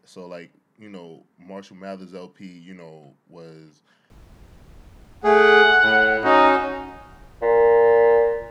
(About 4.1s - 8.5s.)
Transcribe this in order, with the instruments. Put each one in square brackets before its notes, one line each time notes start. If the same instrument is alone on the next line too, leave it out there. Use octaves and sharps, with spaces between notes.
[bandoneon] A3 G#4 [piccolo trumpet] F#5
[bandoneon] A2
[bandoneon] C#4 F#4 [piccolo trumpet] D#4
[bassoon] A#2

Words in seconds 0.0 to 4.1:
So like you know Marshall Mathers LP, you know was